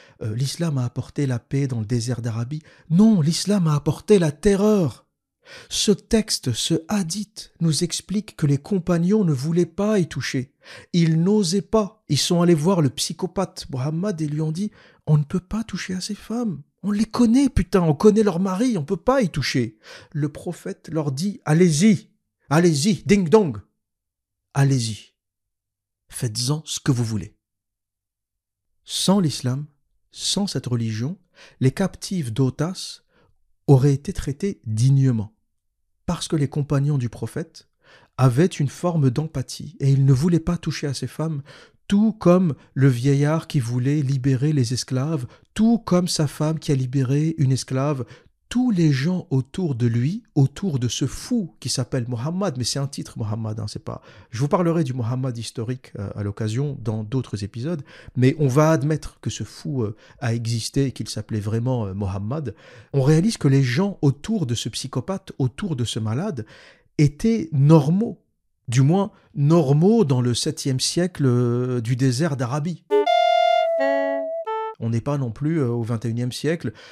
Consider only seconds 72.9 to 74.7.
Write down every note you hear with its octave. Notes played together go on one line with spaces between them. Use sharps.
D4 G#4
E5 F5
C#4
A4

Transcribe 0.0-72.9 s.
euh, l'islam a apporté la paix dans le désert d'Arabie, non, l'islam a apporté la terreur. Ce texte, ce hadith, nous explique que les compagnons ne voulaient pas y toucher. Ils n'osaient pas. Ils sont allés voir le psychopathe Muhammad et lui ont dit On ne peut pas toucher à ces femmes. On les connaît, putain, on connaît leur mari, on ne peut pas y toucher. Le prophète leur dit Allez-y, allez-y, ding dong. Allez-y. Faites-en ce que vous voulez. Sans l'islam, sans cette religion, les captifs d'Otas auraient été traités dignement parce que les compagnons du prophète avaient une forme d'empathie et ils ne voulaient pas toucher à ces femmes, tout comme le vieillard qui voulait libérer les esclaves, tout comme sa femme qui a libéré une esclave, tous les gens autour de lui, autour de ce fou qui s'appelle Mohammed, mais c'est un titre Mohammed, hein, c'est pas. Je vous parlerai du Mohammed historique euh, à l'occasion dans d'autres épisodes, mais on va admettre que ce fou euh, a existé et qu'il s'appelait vraiment euh, Mohammed. On réalise que les gens autour de ce psychopathe, autour de ce malade, étaient normaux. Du moins normaux dans le 7e siècle du désert d'Arabie.